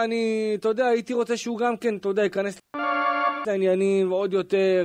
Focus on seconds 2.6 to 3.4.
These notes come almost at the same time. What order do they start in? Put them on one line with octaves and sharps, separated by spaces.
D4 F5 C#5